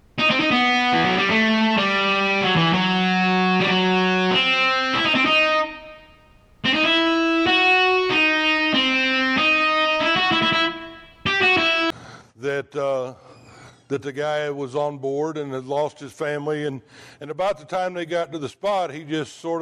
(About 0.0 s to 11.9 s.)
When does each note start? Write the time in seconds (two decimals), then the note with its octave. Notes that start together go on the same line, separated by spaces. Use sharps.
0.19 D#4
0.31 C4
0.40 D#4
0.51 B3
0.93 E3
1.04 F#3
1.15 G3
1.30 A3
1.77 G3
2.42 F#3
2.56 E3
2.73 F#3
3.60 G3
3.67 F#3
4.31 C4
4.94 E4
5.04 D#4
5.15 C4
5.25 D#4
6.65 C4
6.74 D#4
6.83 E4
7.46 F#4
8.11 D#4
8.74 C4
9.37 D#4
10.00 E4
10.16 F#4
10.32 E4
10.42 E4
10.53 E4
11.26 G4
11.42 F#4
11.57 E4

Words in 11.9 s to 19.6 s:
that uh, that the guy was on board and had lost his family, and and about the time they got to the spot, he just sort